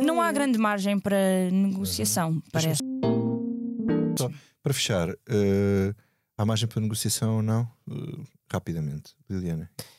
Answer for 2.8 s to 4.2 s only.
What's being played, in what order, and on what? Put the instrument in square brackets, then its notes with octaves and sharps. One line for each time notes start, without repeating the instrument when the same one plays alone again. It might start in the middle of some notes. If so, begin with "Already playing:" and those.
Already playing: [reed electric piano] C4
[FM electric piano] A#2 A3 E4 G4 A#4 [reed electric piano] A#3
[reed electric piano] A3
[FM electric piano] E3 G3 D4 A4 [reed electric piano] A#3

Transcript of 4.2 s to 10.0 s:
só, para fechar, eh, há margem para negociação ou não? Eh, rapidamente, Liliana.